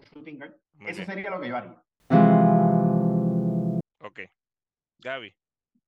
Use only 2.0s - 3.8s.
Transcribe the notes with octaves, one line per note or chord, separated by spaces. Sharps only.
C3 E3 F3 G#3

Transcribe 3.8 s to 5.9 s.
Ok. Gaby.